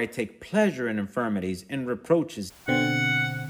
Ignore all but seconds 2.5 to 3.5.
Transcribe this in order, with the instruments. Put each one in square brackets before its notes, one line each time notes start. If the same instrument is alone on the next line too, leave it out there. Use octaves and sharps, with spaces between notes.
[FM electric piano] B2 D3 C4 [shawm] F#5